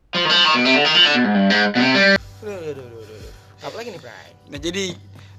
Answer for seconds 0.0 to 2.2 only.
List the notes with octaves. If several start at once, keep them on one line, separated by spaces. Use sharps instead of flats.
F3
D#3
F3
D#3
B2
C3
D3
D#3
F3
D3
B2
G#2
G2
G#2
B2
C3
G3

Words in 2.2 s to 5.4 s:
Udah, udah, udah, udah, udah. Apa lagi nih, Bray? Nah jadi